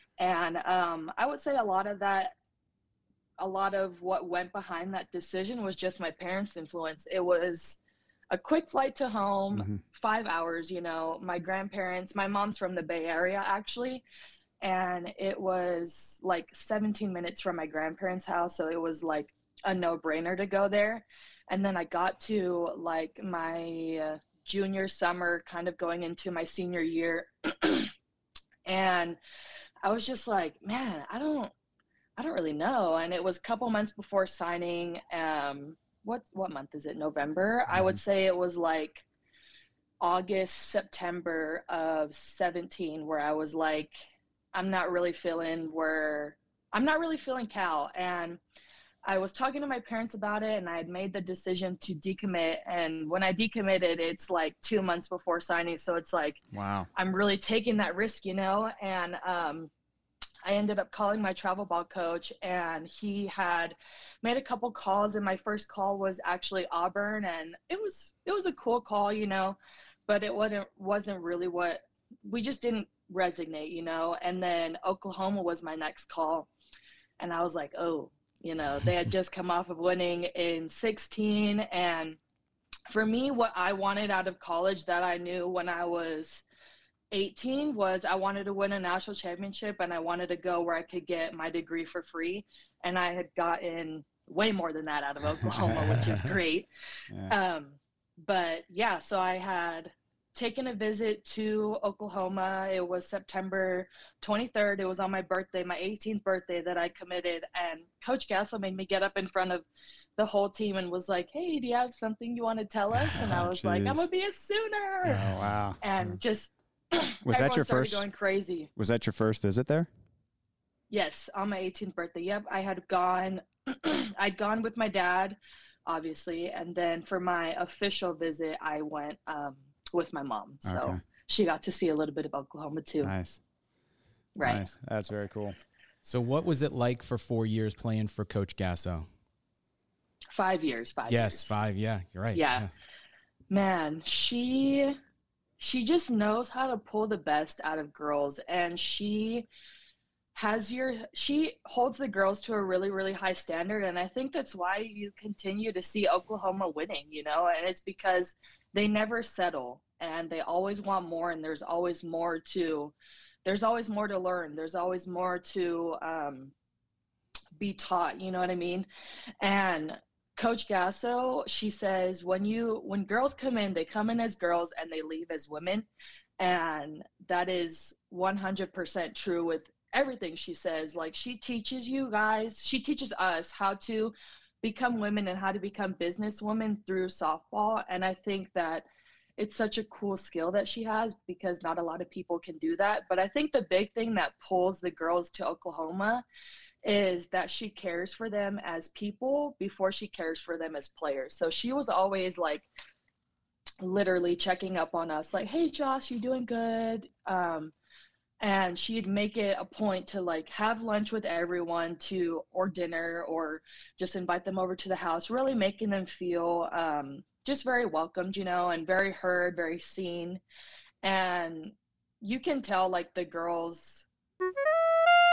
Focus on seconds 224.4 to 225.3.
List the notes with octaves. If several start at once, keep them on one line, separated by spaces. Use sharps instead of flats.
F#4
C#5
D#5
E5
F5